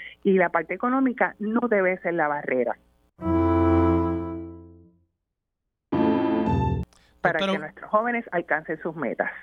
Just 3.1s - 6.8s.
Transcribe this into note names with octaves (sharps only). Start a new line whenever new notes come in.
F2 E4
F2 A2 C#3
D1 F2 C3 A5